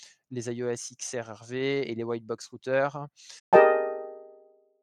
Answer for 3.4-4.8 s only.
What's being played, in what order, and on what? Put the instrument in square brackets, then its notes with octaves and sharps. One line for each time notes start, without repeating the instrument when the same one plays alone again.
[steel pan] G4 G#4 A#4 D#5 G5 A5